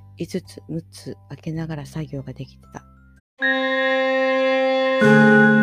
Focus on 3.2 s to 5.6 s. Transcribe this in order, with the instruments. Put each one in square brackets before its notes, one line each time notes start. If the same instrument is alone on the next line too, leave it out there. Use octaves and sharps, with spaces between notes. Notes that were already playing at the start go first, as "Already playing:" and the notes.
[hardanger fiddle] C4 [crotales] G#6 A#6
[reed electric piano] D3 A3 [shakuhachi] G#4 [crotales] F#6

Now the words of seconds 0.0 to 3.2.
5つ、6つ開けながら作業ができてた